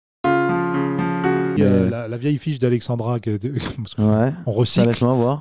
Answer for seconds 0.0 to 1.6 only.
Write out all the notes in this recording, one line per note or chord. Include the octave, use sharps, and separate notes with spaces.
C#3 F4
F3
C#3
F3
C#3 F#4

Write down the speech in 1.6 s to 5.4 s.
mais- euh, la, la vieille fiche d'Alexandra. que- de- parce que Ouais. On recycle. laisse-moi voir.